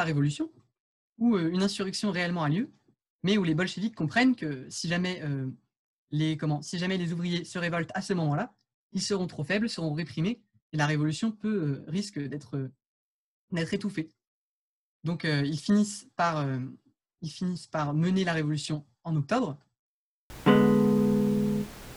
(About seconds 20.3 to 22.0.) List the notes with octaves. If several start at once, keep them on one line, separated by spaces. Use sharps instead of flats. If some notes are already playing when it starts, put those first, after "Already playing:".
D3 G#3 B3